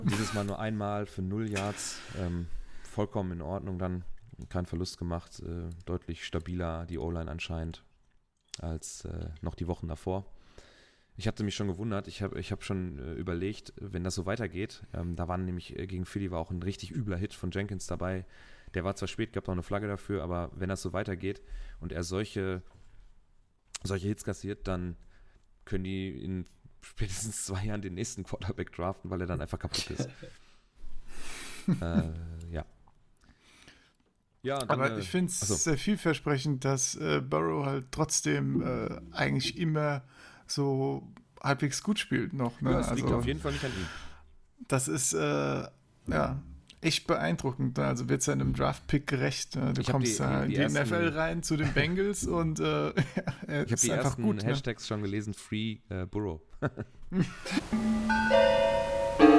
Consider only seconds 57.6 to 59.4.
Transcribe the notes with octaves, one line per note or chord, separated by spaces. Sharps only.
A3
A5 F#6 G6
C5 C#5 E5 A#5
D4 D#4 A4 A#4 F5 G5